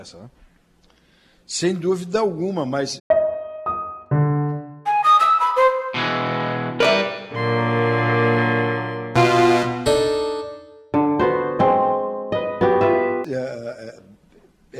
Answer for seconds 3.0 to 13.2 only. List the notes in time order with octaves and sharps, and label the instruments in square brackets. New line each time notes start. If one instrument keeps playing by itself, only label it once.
[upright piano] D#5
D#6
D3
[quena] G#5
D#6
E6
B5
C5
[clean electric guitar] B2 E3 G#3
[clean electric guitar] G3 B4 [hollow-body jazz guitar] A#4 D5 E5
[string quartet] A#2 D3 F#3 [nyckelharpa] A#3 C6
[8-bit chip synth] B2 [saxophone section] F4
[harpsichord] D4 D#4 A4
[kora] D3
B3 F#4 C5
G#3 C4
B4 D#5
B3 F#4 G4
F4 B4 E5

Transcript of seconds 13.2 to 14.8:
é, é,